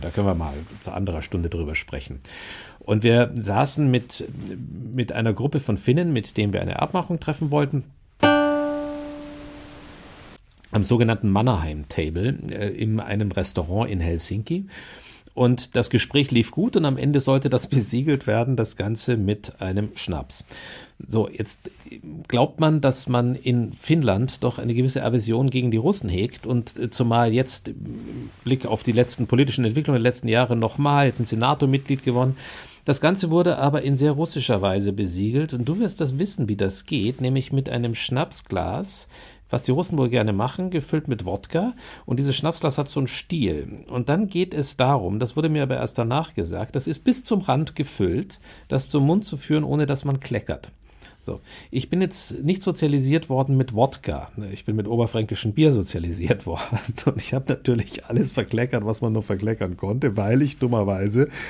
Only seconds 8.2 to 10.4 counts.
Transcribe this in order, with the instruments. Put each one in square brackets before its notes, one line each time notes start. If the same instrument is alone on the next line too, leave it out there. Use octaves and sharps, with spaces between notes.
[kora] D4 G5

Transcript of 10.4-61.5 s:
am sogenannten Mannerheim Table äh, in einem Restaurant in Helsinki. Und das Gespräch lief gut und am Ende sollte das besiegelt werden, das Ganze mit einem Schnaps. So, jetzt glaubt man, dass man in Finnland doch eine gewisse Aversion gegen die Russen hegt und äh, zumal jetzt Blick auf die letzten politischen Entwicklungen der letzten Jahre nochmal, jetzt sind sie NATO-Mitglied geworden. Das Ganze wurde aber in sehr russischer Weise besiegelt und du wirst das wissen, wie das geht, nämlich mit einem Schnapsglas was die Russen wohl gerne machen, gefüllt mit Wodka. Und dieses Schnapsglas hat so einen Stiel. Und dann geht es darum, das wurde mir aber erst danach gesagt, das ist bis zum Rand gefüllt, das zum Mund zu führen, ohne dass man kleckert. So. Ich bin jetzt nicht sozialisiert worden mit Wodka. Ich bin mit oberfränkischem Bier sozialisiert worden. Und ich habe natürlich alles verkleckert, was man nur verkleckern konnte, weil ich dummerweise